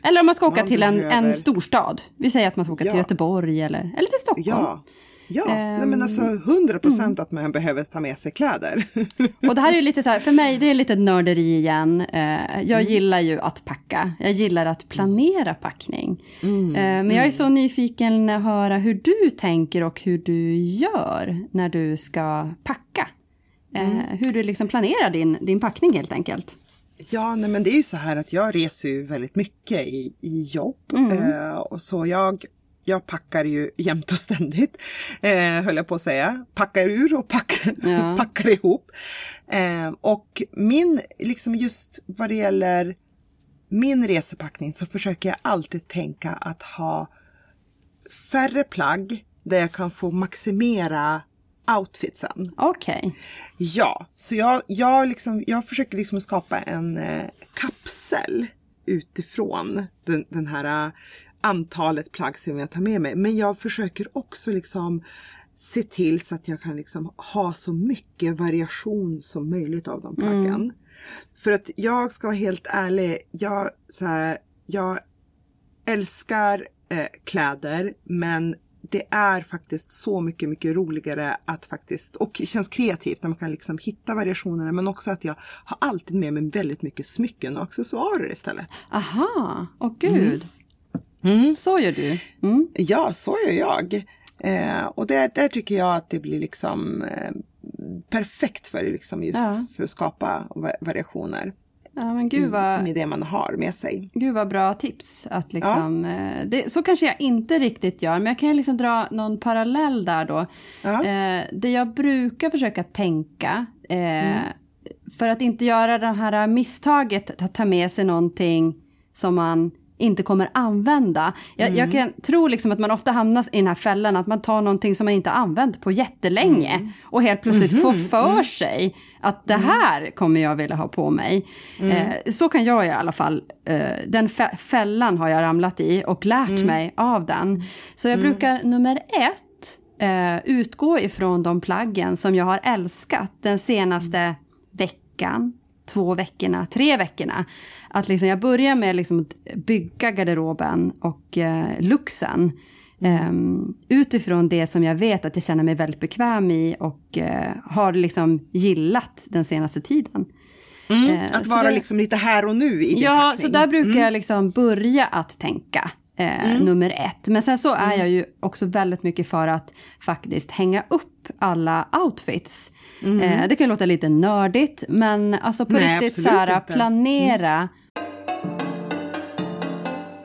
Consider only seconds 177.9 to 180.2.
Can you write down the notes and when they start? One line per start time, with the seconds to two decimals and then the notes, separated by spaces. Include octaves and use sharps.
177.96 G2 D#4 F4
178.28 E4 F#4
178.43 D3 F3 A3
178.59 C#4 D#4
178.91 G2 D4 E4
179.14 D#4 F4
179.38 D3 F3 A3 D#4 F4
179.62 C#4 D#4
179.85 G2 C4 D4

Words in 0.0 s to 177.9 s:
Eller om man ska åka Man till en, behöver- en storstad. Vi säger att man ska åka Ja. till Göteborg eller, eller till Stockholm. Ja. Ja, nej Ehm, men alltså 100 procent mm. att man behöver ta med sig kläder. Och det här är lite så här, för mig det är lite nörderi igen. Eh, jag gillar ju att packa. Jag gillar att planera packning. Eh, men jag är så nyfiken att höra hur du tänker och hur du gör när du ska packa. Eh, Hur du liksom planerar din, din packning helt enkelt. Ja, nej, men det är ju så här att jag reser ju väldigt mycket i, i jobb. Eh, och så jag, jag packar ju jämt och ständigt, eh, höll jag på att säga. Packar ur och packar, Ja. packar ihop. Eh, och min, liksom just vad det gäller min resepackning så försöker jag alltid tänka att ha färre plagg där jag kan få maximera outfitsen. Okej. Ja, så jag, jag, liksom, jag försöker liksom skapa en eh, kapsel utifrån den, den här antalet plagg som jag tar med mig. Men jag försöker också liksom se till så att jag kan liksom ha så mycket variation som möjligt av de plaggen. För att jag ska vara helt ärlig, jag, så här, jag älskar eh, kläder men det är faktiskt så mycket, mycket roligare att faktiskt, och känns kreativt när man kan liksom hitta variationerna men också att jag har alltid med mig väldigt mycket smycken och accessoarer istället. Aha, åh gud. Mm. Så gör du. Mm. Ja, så gör jag. Eh, och där, där tycker jag att det blir liksom eh, perfekt för, liksom just Ja. för att skapa va- variationer Ja men gud vad, med det man har med sig. Gud vad bra tips. Att liksom, eh, det, så kanske jag inte riktigt gör, men jag kan liksom dra någon parallell där då. Ja. Eh, det jag brukar försöka tänka, eh, för att inte göra det här misstaget att ta med sig någonting som man inte kommer använda. Jag, jag kan tro liksom att man ofta hamnar i den här fällan att man tar någonting som man inte använt på jättelänge och helt plötsligt får för sig att det här kommer jag vilja ha på mig. Eh, så kan jag i alla fall, eh, den fä- fällan har jag ramlat i och lärt mig av den. Så jag brukar nummer ett eh, utgå ifrån de plaggen som jag har älskat den senaste veckan, två veckorna, tre veckorna. Att liksom jag börjar med liksom att bygga garderoben och eh, luxen. Um, utifrån det som jag vet att jag känner mig väldigt bekväm i och uh, har liksom gillat den senaste tiden. Mm, uh, att vara det, liksom lite här och nu i din Ja, packning. så där brukar mm. jag liksom börja att tänka. Uh, mm. Nummer ett. Men sen så är mm. jag ju också väldigt mycket för att faktiskt hänga upp alla outfits. Mm. det kan låta lite nördigt, men alltså på Nej, riktigt så här, planera mm.